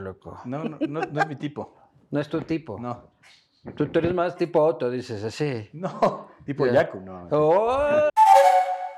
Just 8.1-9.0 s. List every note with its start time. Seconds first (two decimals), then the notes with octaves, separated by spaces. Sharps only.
8.17 A5
8.26 G5
8.35 C#5
8.44 F#5